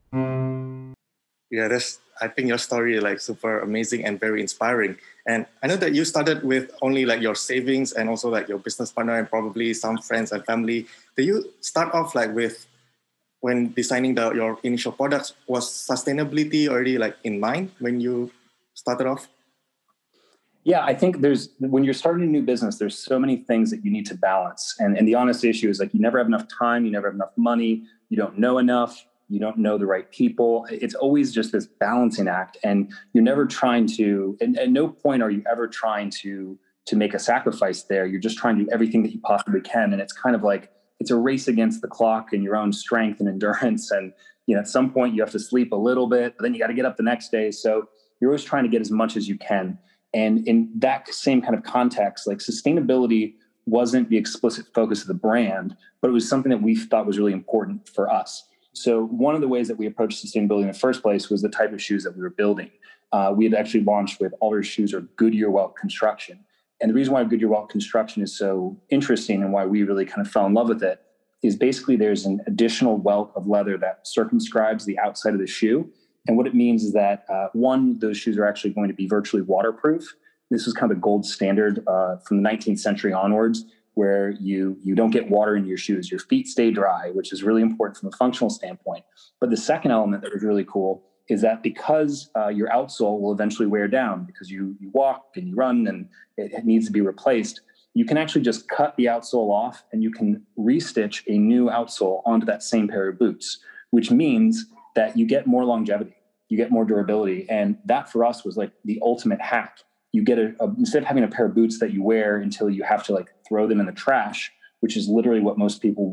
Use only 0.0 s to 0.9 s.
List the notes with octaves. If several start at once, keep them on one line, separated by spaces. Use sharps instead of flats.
C3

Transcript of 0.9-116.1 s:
Yeah, that's I think your story like super amazing and very inspiring. And I know that you started with only like your savings and also like your business partner and probably some friends and family. Did you start off like with when designing the your initial products was sustainability already like in mind when you started off? Yeah, I think there's when you're starting a new business, there's so many things that you need to balance. And and the honest issue is like you never have enough time, you never have enough money, you don't know enough, you don't know the right people. It's always just this balancing act, and you're never trying to. And at no point are you ever trying to to make a sacrifice there. You're just trying to do everything that you possibly can, and it's kind of like it's a race against the clock and your own strength and endurance. And you know, at some point you have to sleep a little bit, but then you got to get up the next day. So you're always trying to get as much as you can. And in that same kind of context, like sustainability wasn't the explicit focus of the brand, but it was something that we thought was really important for us. So one of the ways that we approached sustainability in the first place was the type of shoes that we were building. Uh, we had actually launched with Alder Shoes are Goodyear Welt Construction. And the reason why Goodyear Welt Construction is so interesting and why we really kind of fell in love with it is basically there's an additional welt of leather that circumscribes the outside of the shoe. And what it means is that uh, one, those shoes are actually going to be virtually waterproof. This was kind of a gold standard uh, from the 19th century onwards where you you don't get water in your shoes your feet stay dry which is really important from a functional standpoint but the second element that was really cool is that because uh, your outsole will eventually wear down because you you walk and you run and it, it needs to be replaced you can actually just cut the outsole off and you can restitch a new outsole onto that same pair of boots which means that you get more longevity you get more durability. And that for us was like the ultimate hack. You get a, a, instead of having a pair of boots that you wear until you have to like throw them in the trash which is literally what most people